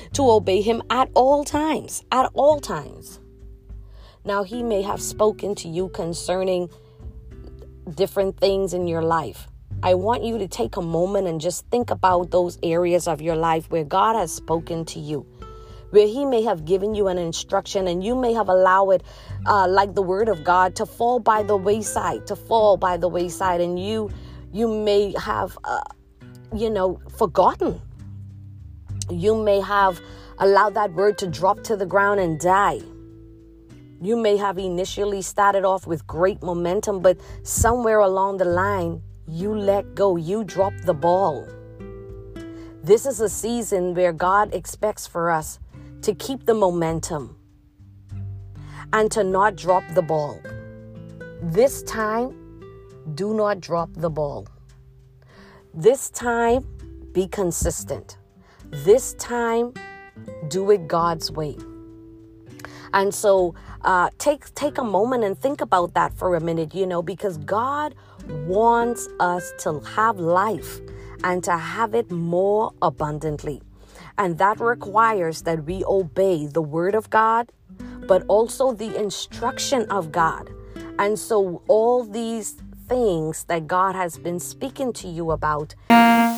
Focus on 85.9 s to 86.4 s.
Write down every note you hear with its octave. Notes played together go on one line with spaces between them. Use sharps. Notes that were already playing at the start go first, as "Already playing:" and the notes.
Already playing: A#3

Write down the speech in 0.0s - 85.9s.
to obey Him at all times. At all times. Now, He may have spoken to you concerning different things in your life. I want you to take a moment and just think about those areas of your life where God has spoken to you, where He may have given you an instruction and you may have allowed it, uh, like the Word of God, to fall by the wayside, to fall by the wayside, and you you may have, uh, you know, forgotten. You may have allowed that word to drop to the ground and die. You may have initially started off with great momentum, but somewhere along the line, you let go, you drop the ball. This is a season where God expects for us to keep the momentum and to not drop the ball. This time, do not drop the ball. This time, be consistent. This time, do it God's way. And so uh, take take a moment and think about that for a minute, you know, because God wants us to have life and to have it more abundantly. And that requires that we obey the word of God, but also the instruction of God. And so, all these things that God has been speaking to you about,